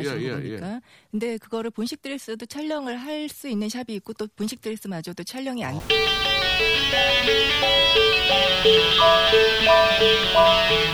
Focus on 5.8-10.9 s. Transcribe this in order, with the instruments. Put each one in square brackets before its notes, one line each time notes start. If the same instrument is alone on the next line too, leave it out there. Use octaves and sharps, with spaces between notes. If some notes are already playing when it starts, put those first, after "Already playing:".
[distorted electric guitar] G4 [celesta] A4
[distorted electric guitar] G4
[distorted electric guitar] G4 [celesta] C#5 G5
[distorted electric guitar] F#4
[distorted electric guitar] E4 [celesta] A4
[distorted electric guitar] C#4
[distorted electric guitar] B3 [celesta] C#5 G5
[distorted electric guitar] B3
B3
[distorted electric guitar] C#4 [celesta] A4
[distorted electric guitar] D4
[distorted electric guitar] E4 [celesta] C#5 G5
[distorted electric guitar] G4 [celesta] A4
[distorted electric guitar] F#4
[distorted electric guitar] G3 [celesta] C#5 G5
[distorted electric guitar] F#3
[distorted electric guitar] F#3 [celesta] A4
[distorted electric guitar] E3
F#3
[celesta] E5 B5 D6
[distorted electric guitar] G3
[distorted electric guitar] A3 [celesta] A4
[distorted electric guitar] A3
[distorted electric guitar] G3 [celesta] E5 B5 D6
[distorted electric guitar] G3 [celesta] A4
[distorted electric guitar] F#3
[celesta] E5 B5 D6
[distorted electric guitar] F#3
[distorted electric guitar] E3 [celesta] A4